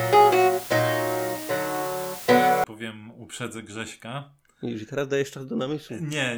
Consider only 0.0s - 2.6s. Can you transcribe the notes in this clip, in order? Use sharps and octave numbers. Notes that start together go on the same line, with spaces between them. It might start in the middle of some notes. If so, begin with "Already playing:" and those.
Already playing: A#2 F#3
G#4
F#4
A#2 F#3 D#4
D3 F#3
D3 F#3 B3